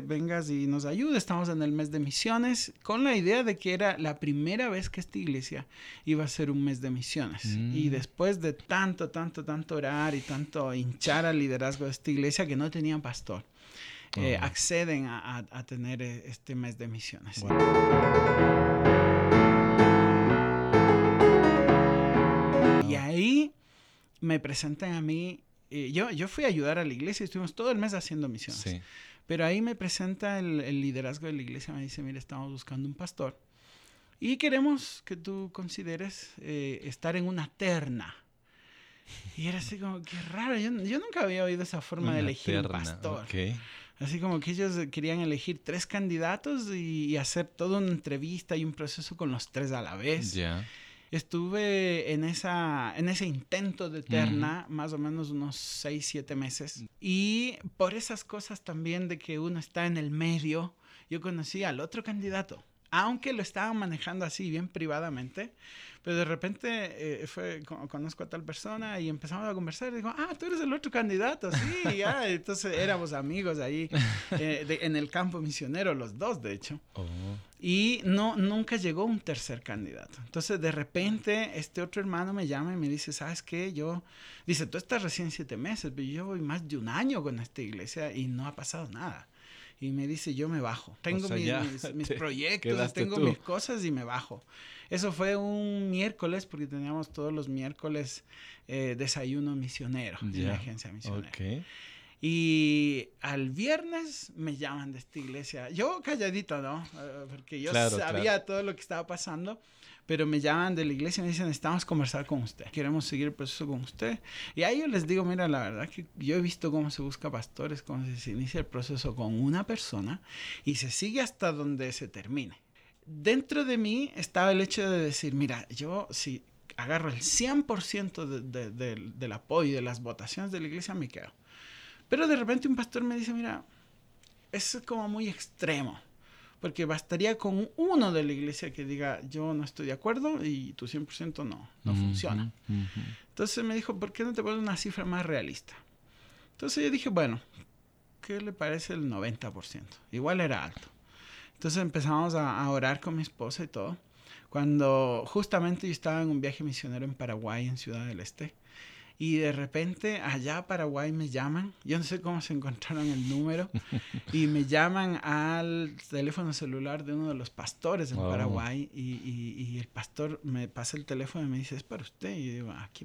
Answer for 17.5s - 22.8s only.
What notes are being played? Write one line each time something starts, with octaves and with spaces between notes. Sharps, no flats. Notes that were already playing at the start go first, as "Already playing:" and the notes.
Already playing: D#2 C#3 E3
A4
A4
E1 D#2 C#3 A4
B4
A4
B4
E1 D#2 C#3 E3
F#1 F#2 C#3 E3
B1 A2 E3 A4
G#1 G#2 E3 A4
B1 B2
G#1 G#2 E3 A4
G#4
A4
C#2 C#3 E3 G#4
F#4
D#4
C#4
C#2 C#3 E3
D#2 C#3 E3
C#4
C#3 E3 B3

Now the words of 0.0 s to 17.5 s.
vengas y nos ayudes. Estamos en el mes de misiones con la idea de que era la primera vez que esta iglesia iba a ser un mes de misiones. Mm. Y después de tanto, tanto, tanto orar y tanto hinchar al liderazgo de esta iglesia que no tenían pastor. Eh, acceden a, tener eh, este mes de misiones.